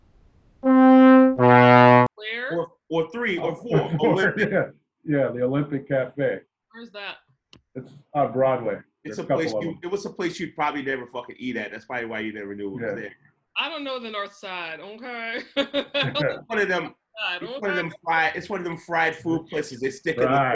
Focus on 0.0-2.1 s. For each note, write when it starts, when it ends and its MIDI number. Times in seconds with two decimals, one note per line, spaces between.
0.65 1.30 60
1.39 2.03 47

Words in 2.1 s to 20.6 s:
Where? Or or three or Oh, four. four, yeah, yeah, the Olympic Cafe. Where's that? It's on Broadway. It's There's a couple place of you, it was a place you'd probably never fucking eat at. That's probably why you never knew it was Yeah. there. I don't know the north side, okay? One of them I it's one of them fried it's one of them fried food places they stick Right.